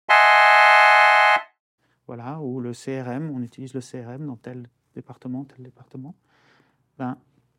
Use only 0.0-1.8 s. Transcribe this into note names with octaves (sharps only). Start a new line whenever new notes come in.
D#5 E5 F#5 G#5 A5 C6